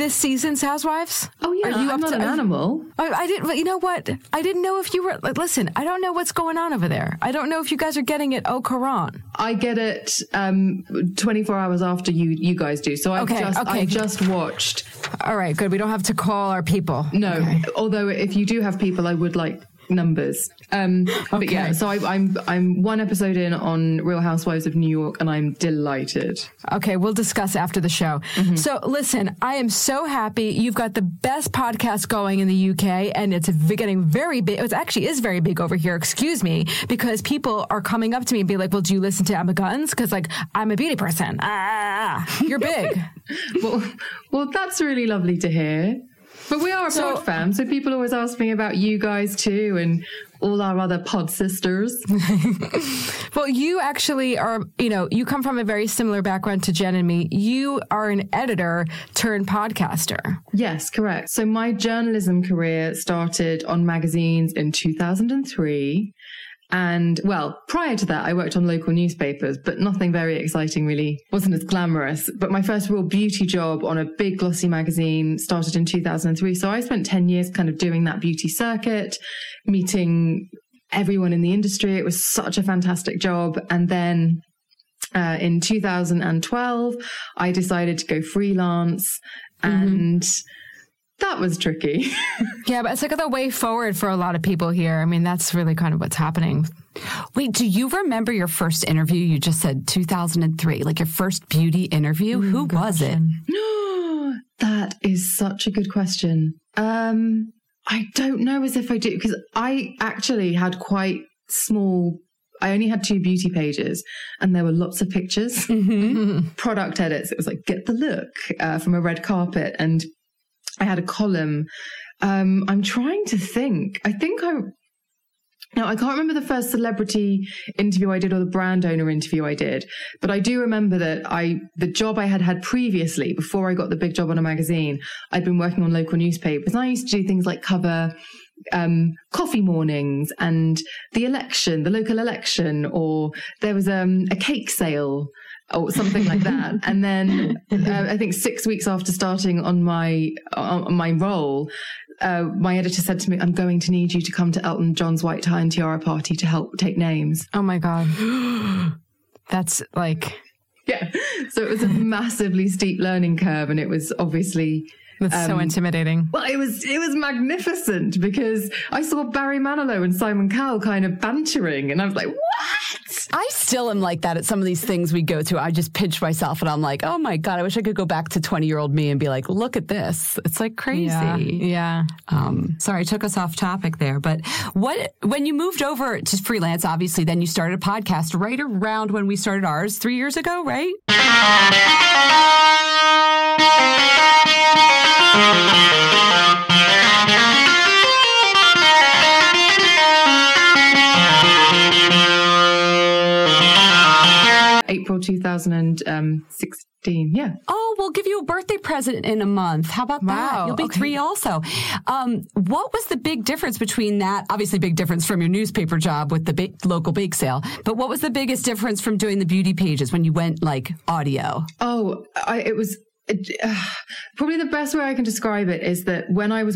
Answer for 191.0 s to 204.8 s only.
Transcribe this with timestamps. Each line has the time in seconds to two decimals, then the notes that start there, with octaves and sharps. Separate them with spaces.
191.09 G#3
191.19 C4
191.28 A#3
191.42 G#3
191.57 G3
191.72 G3
191.86 D#4
192.00 F4
192.15 C#4
192.29 D#4
193.60 D#4
193.80 C4
193.98 C#4
194.17 D#4
194.46 D#4
194.76 D#4
194.90 C#4
195.04 D#4
195.20 F4
195.34 G#3
195.53 F3
195.67 G3
195.73 F3
195.92 D#3
196.12 G#3
196.31 F3
196.70 F3
196.88 G3
197.02 A#3
197.07 G#3
197.28 G#3
197.37 A#3
197.51 C#4
197.66 F4
197.86 G4
198.04 C5
198.24 A#4
198.44 G4
198.55 G4
198.62 F4
198.76 F4
198.82 D#4
199.01 C#4
199.13 F4
199.21 D#4
199.41 F4
199.54 F4
199.69 G4
199.79 G4
199.83 F4
199.97 D#4
200.26 C#4
200.56 F4
200.76 C#4
200.95 C#4
201.14 F3
201.29 D#3
201.43 F3
201.57 D#3
201.72 F3
201.92 F3
202.10 F3
203.46 D#3
203.61 F3
203.75 G3
203.90 F3
204.04 D#3
204.23 F3
204.43 A#3